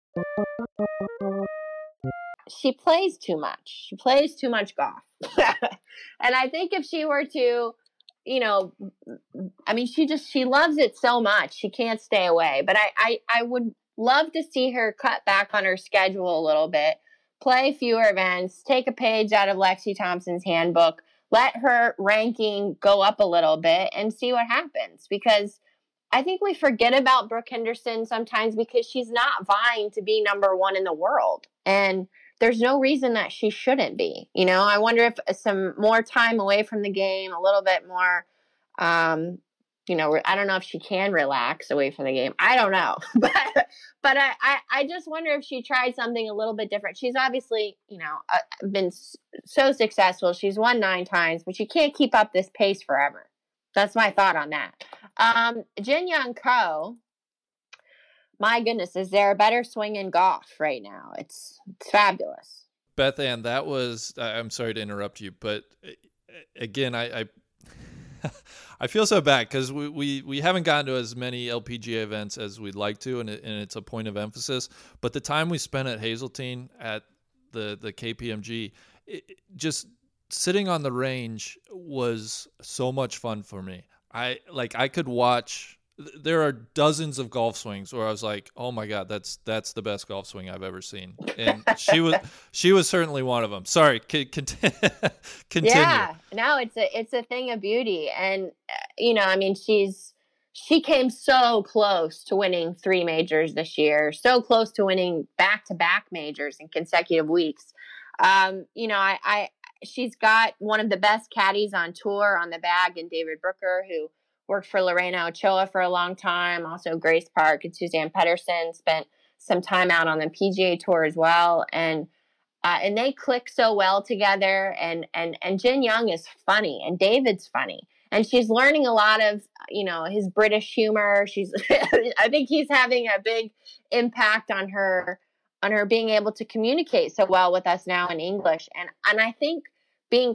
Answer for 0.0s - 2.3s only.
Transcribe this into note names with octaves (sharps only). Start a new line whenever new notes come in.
F3 D5
G#3
A#3
G#3 D#5
G3
A#4
G3 C5
D5
D#5
C3 F5